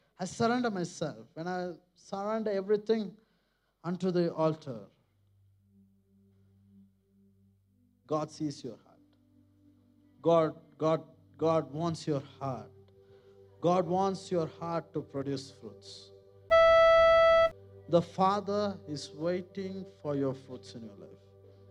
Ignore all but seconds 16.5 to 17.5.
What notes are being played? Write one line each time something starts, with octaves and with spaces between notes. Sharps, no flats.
E5